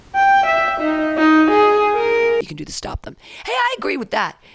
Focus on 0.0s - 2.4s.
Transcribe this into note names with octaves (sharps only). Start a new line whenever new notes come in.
G5
E5
D#4
D#4
G#4
A#4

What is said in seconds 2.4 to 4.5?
you can do to stop them. Hey, I agree with that.